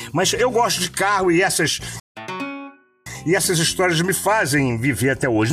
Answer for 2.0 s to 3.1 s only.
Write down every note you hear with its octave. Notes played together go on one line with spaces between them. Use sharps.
A2
F#3
C#4